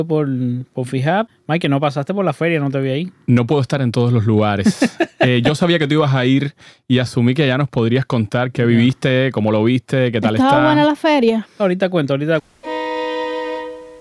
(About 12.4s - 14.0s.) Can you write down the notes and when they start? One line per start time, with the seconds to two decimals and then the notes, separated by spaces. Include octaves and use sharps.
12.65 D#4 B4